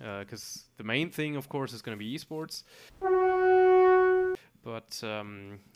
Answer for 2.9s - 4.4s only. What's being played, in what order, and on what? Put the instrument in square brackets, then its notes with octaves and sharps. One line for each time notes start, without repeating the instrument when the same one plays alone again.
[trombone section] F#4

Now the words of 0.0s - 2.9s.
Because the main thing, of course, is gonna be esports,